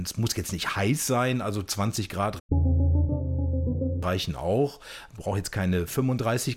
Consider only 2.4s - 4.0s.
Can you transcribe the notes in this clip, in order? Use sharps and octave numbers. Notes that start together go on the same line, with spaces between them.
E2 C#3 C#4
C4
C#4
D4
E2 C3 D4
C#4
C4
F2 D3 B3
C4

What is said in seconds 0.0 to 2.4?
es muss jetzt nicht heiß sein, also 20 Grad